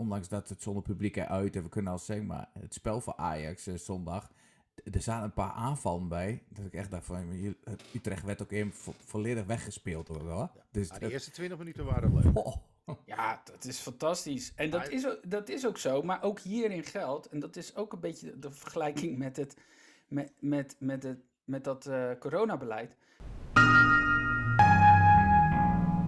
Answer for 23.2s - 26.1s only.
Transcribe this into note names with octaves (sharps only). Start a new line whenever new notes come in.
A#2 B3 D4 D#6 F6 A#6
G2 E3 G#5
D#2 G3
D#1 A#1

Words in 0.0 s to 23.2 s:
ondanks dat het zonder publiek eruit, en we kunnen al zeggen, maar het spel voor Ajax eh, zondag, er zaten een paar aanvallen bij, dat ik echt dacht van, Utrecht werd ook vo- volledig weggespeeld hoor. hoor. Dus Ja, de eerste 20 minuten waren leuk. oh. Ja, dat is fantastisch. En dat is, ook, dat is ook zo, maar ook hierin geldt, en dat is ook een beetje de, de vergelijking met, het, met, met, met, het, met dat eh, coronabeleid.